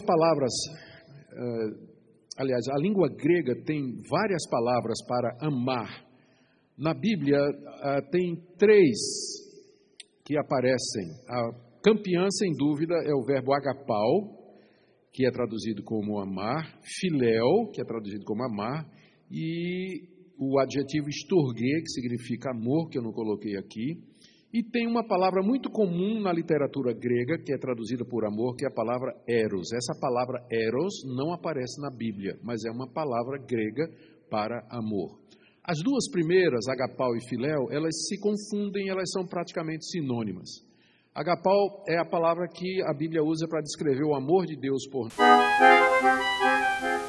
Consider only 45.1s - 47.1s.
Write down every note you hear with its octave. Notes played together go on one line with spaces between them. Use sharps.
B3 D#4 G#4 B5
G#5
C4 F4 G#4 G5
F5
C5
C5
C4 G4
B5
C4 G4 G#5
G5
C4 F4 G#4 G5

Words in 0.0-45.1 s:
palavras, uh, aliás, a língua grega tem várias palavras para amar. Na Bíblia uh, tem três que aparecem. A campeã, sem dúvida, é o verbo agapau, que é traduzido como amar, filéu, que é traduzido como amar, e o adjetivo esturgue, que significa amor, que eu não coloquei aqui, e tem uma palavra muito comum na literatura grega, que é traduzida por amor, que é a palavra eros. Essa palavra eros não aparece na Bíblia, mas é uma palavra grega para amor. As duas primeiras, agapau e filéu, elas se confundem, elas são praticamente sinônimas. Agapau é a palavra que a Bíblia usa para descrever o amor de Deus por